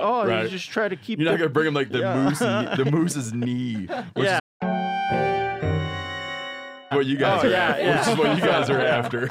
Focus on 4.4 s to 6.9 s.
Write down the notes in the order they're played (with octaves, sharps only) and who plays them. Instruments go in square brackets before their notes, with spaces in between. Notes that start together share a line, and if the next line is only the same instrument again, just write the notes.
[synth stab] F#3 A3 [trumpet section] F#5 G5
[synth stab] D#2 A#2 F3 [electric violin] G4 D5
[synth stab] F#2 D#3 [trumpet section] C4 C#5 F#5 [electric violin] A#6